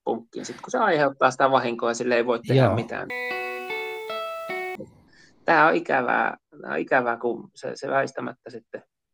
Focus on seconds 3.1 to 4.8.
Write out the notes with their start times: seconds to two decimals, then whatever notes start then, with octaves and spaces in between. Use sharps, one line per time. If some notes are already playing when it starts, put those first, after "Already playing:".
Already playing: B3
3.31 F#4
3.70 A4
4.10 E5
4.50 F#4